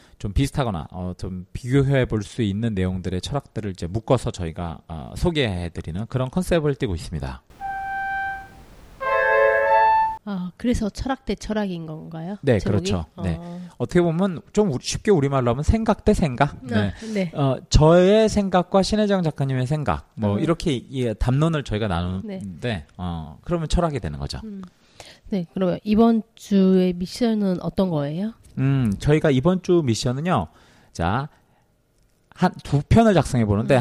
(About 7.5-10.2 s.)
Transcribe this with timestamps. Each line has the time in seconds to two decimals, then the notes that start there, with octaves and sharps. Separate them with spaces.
7.62 G5
9.02 A4 C5 C#5 E5
9.66 A5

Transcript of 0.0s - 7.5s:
좀 비슷하거나 어, 좀 비교해 볼 수 있는 내용들의 철학들을 이제 묶어서 저희가 어, 소개해 드리는 그런 컨셉을 띠고 있습니다.